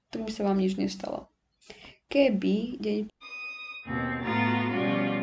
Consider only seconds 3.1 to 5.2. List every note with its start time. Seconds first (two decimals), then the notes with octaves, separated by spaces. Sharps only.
3.21 D#6
3.86 D#2 B2 C4
4.21 A2 B3 F4 F#4 A#5 A6
4.68 B2 F3 G3 C#4 F4 F#4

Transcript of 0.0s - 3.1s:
tak by sa vám nič nestalo. Keby deň